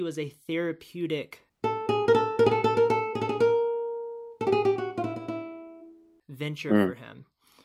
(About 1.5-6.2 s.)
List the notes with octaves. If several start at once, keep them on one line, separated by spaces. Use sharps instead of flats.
A4
G#4
A#4
A4
A#4
G#4
A4
A4
A#4
A4
G#4
A4
G#4
A#4
A4
G4
G#4
G4
F#4
F4
E4
E4
E4